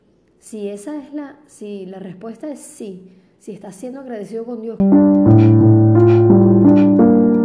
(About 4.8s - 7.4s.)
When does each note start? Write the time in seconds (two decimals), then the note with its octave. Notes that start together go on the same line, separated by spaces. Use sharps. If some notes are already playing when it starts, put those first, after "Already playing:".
Already playing: G3
4.92 D4
5.26 A2
5.61 A2
5.95 F4
6.30 G3
6.65 D4
6.99 A#3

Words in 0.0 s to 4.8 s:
Si esa es la, si la respuesta es sí, si estás siendo agradecido con Dios